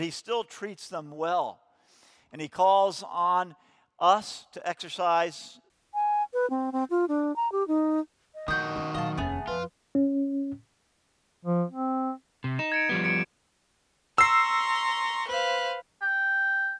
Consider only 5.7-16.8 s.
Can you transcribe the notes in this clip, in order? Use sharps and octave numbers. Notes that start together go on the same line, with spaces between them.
G#5
B4
C4
C4
F4
D4
A#5
G4
D#4
D#5
D#3 D4 F#4 D#6 G6
C#4
A#2 F#3 D#5 F5 A5
F1 D#2 A3 B3 C#4 G#4
F2 F4 B4
C#4
F3
C4
C3
D#4 E7
G#6 C#7 D7
F3 G3 B3
G#6 C#7 D7
A#5 C6 C#6 E6 C7
B4 C5 F5
G5